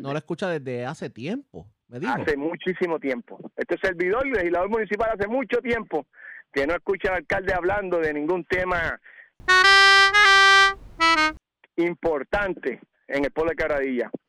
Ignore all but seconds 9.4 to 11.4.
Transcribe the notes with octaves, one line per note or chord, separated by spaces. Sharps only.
F#4
G4
G#4
G4
E4
D#4